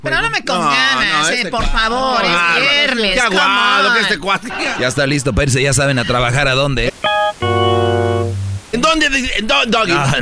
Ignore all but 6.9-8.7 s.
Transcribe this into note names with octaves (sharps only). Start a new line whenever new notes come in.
D#5 G#5
G2 A#2 F#4